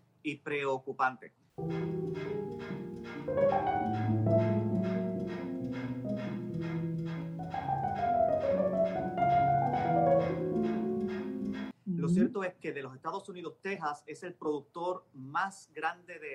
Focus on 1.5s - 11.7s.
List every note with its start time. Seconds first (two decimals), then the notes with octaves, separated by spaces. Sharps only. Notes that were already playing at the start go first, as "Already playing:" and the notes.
1.58 E3 G4
1.81 G3 F#4
2.03 D3 G4
2.25 G3 G#4
2.47 A#3
2.70 F3
2.92 A#3
3.15 D3
3.28 C5
3.37 G3 C#5
3.52 G5
3.59 D#4
3.67 F#5
3.81 A2
4.04 A2
4.26 F3 E5
4.49 G#3
4.71 F#3
4.93 A#3
5.16 F3
5.38 C4
5.60 B2
5.83 B2
6.05 G#3 D#5
6.27 F3
6.50 E3
6.72 E3
6.94 E3
7.16 C#4
7.39 C#4 F#5
7.54 G5
7.61 C#3
7.68 G5
7.83 G3 F#5
7.99 F5
8.06 B3
8.14 E5
8.28 C#4 D#5
8.43 C#5
8.51 F#3
8.58 D5
8.73 C#4 E5
8.95 F3 F#5
9.18 C#3 F5
9.32 F5
9.40 C#3
9.48 F#5
9.62 B3 G5
9.73 F#5
9.84 E3 F5
9.96 D5
10.06 A#3 C#5
10.18 C5
10.29 D4 F#4
10.52 A3 F4
10.74 F3 F#4
10.96 G#3
11.18 C4
11.41 G#3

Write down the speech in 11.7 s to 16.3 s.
Lo cierto es que de los Estados Unidos, Texas es el productor más grande de